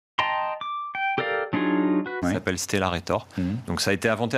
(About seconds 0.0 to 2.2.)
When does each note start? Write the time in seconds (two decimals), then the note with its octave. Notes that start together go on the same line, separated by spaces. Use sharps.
0.19 D#5 G5 A5 A#5 C6
0.61 D6
0.95 G5
1.18 G4 A4 A#4 D5 F5
1.53 F#3 D4 D#4 F4 G#4
2.06 F#4 B4